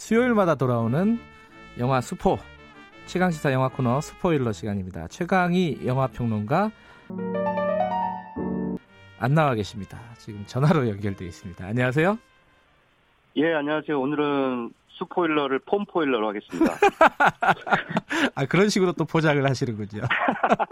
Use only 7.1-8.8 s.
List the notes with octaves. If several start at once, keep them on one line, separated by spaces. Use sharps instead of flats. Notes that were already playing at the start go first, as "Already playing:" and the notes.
Already playing: A2 F#3
A#4
D5
A5
D5
D#5
F#5
A#5
A5
D#2 D3 F#3